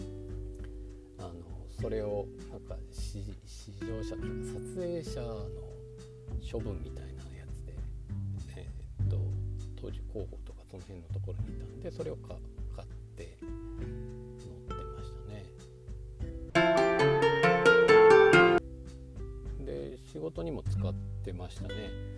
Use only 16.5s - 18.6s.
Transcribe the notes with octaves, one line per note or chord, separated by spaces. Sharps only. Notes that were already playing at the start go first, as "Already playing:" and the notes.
F3 E4
G4
C#3 A4
A#4
F3 A4
A#4
A2 A4
G4
F3 F4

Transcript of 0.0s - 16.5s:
あのそれをなんか試乗車とか撮影者の処分みたいなやつで、えー、っと当時広報とかその辺のところにいたんでそれを買って乗ってましたね。